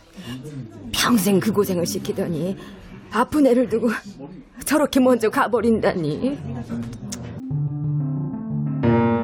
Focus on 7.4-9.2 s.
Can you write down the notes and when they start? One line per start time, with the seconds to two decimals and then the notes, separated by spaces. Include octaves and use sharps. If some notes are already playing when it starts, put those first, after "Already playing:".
Already playing: C4
7.50 D3
7.67 D3
7.84 D3
8.00 C4
8.16 F3
8.33 A3
8.50 D3
8.66 C4
8.83 G2 A#2
9.00 A3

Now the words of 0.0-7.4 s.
평생 그 고생을 시키더니 아픈 애를 두고 저렇게 먼저 가버린다니